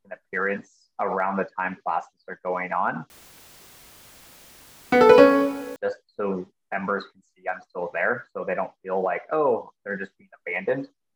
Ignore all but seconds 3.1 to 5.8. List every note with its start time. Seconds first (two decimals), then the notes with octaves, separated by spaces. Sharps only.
4.92 B3
5.01 A4
5.09 B4
5.18 C#4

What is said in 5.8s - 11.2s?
just so members can see I'm still there, so they don't feel like oh they're just being abandoned.